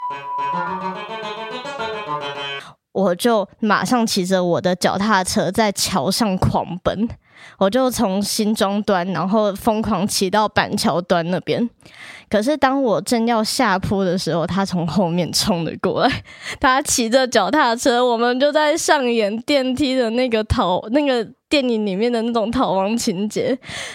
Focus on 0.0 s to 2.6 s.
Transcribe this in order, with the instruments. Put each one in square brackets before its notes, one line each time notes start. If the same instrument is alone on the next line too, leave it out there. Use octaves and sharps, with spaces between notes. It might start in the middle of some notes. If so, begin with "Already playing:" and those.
Already playing: [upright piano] B5
[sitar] C#3
C#3
F3
[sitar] F#3 [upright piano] D6
[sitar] F#3
G#3
A3
G#3
A3
B3
C#4
[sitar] A3 [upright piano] F6
[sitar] G#3
D3
C#3
C#3